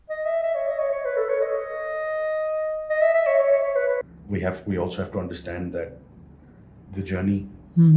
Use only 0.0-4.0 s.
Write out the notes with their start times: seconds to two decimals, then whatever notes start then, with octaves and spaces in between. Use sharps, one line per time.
0.10 D#5
0.26 E5
0.43 E5
0.55 C#5
0.68 D#5
0.79 C#5
0.92 C#5
1.05 B4
1.17 A4
1.29 C#5
1.41 D#5
2.90 D#5
3.02 E5
3.14 E5
3.26 C#5
3.39 C#5
3.52 C#5
3.63 C#5
3.76 B4